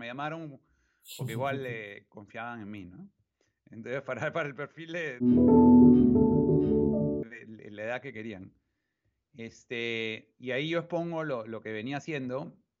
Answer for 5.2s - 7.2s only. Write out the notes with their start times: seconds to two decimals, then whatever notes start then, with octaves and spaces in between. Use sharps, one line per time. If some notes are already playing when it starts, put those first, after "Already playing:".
Already playing: B2
5.31 E2
5.37 B4
5.47 E2 A4
5.65 B2
5.81 D3 F#4
5.98 D2
6.15 D2 A4
6.32 D3 A4
6.48 D3 F#4
6.64 D2
6.70 A4
6.82 D2
6.93 D5
6.98 D3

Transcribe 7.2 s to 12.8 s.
de, la edad que querían. Este, y ahí yo expongo lo, lo que venía haciendo